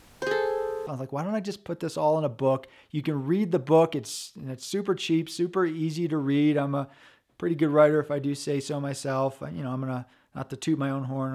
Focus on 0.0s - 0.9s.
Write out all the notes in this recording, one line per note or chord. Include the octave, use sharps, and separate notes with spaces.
G#4 A4 C5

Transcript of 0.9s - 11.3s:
I was like, why don't I just put this all in a book? You can read the book. It's it's super cheap, super easy to read. I'm a pretty good writer if I do say so myself. You know, I'm gonna not to toot my own horn.